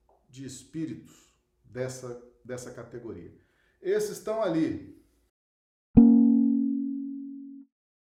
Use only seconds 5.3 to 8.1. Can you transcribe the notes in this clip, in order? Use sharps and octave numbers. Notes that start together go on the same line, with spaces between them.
A#3 C#4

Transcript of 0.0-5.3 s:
de espíritos dessa, dessa categoria. Esses estão ali,